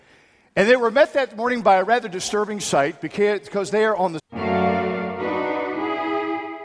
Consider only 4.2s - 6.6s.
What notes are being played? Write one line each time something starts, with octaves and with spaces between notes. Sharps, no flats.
F#2 A3 F#4 A#4 D5 F5
D4 D#4 F#4 B4
E4 G#4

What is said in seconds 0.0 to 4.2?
And they were met that morning by a rather disturbing sight because there on the